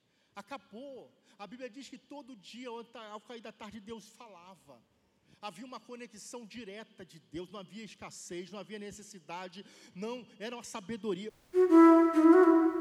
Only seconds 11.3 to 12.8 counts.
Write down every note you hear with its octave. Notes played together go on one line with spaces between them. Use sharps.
F#4
E4
D#4
E4
F#4
E4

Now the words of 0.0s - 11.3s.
Acabou. A Bíblia diz que todo dia, ao cair da tarde, Deus falava. Havia uma conexão direta de Deus, não havia escassez, não havia necessidade, não, era uma sabedoria.